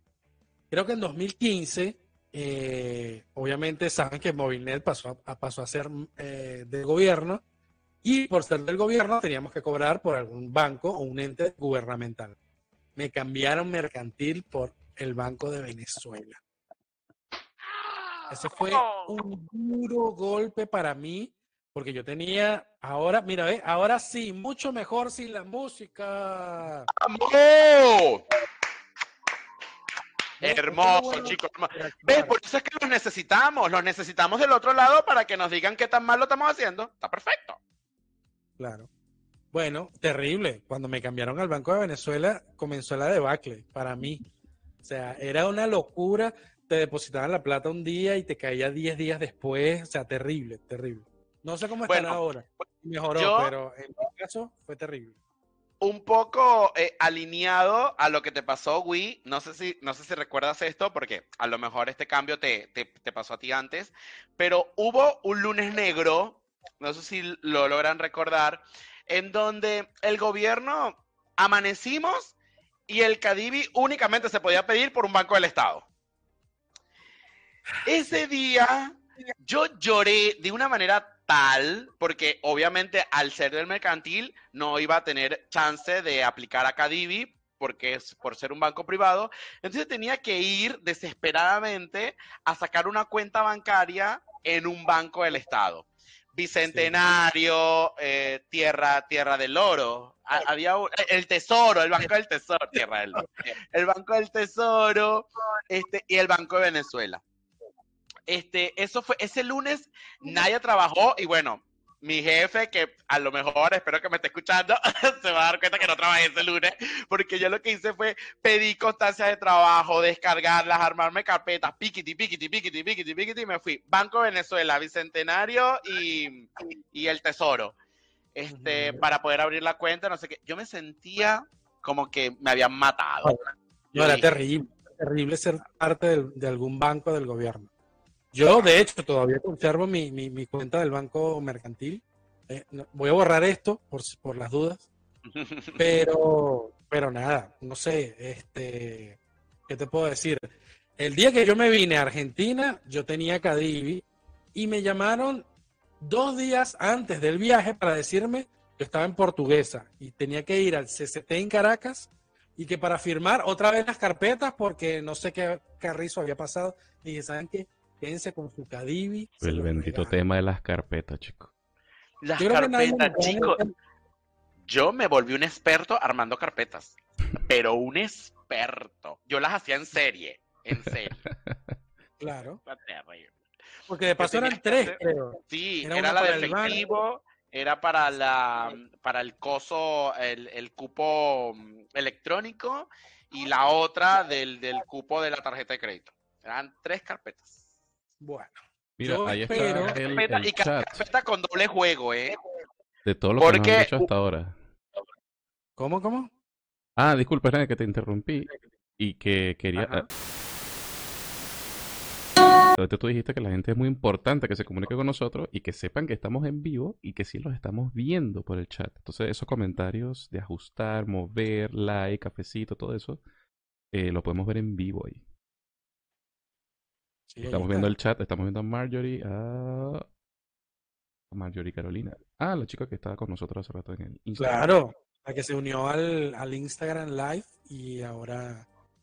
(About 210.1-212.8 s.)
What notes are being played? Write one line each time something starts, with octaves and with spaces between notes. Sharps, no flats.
F#4